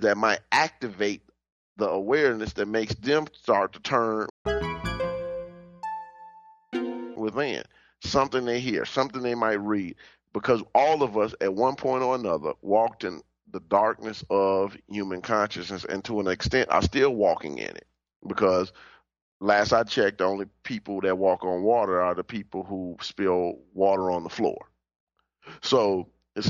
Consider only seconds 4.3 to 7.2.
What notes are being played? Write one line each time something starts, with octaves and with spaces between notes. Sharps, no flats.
C2 G#4 E5 F#6 G#6
E2 B5 C#6 D7
A1 F3 D6 F#6 G#6 D7
F3 C5
A5
B3 C4 F4 A#4